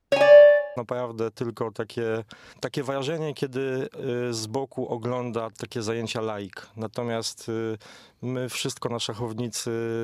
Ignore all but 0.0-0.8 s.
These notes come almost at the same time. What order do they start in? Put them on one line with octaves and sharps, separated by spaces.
C#5 G#5 D5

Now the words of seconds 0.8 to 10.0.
naprawdę tylko takie, takie wrażenie, kiedy y, z boku ogląda takie zajęcia laik. Natomiast y, my wszystko na szachownicy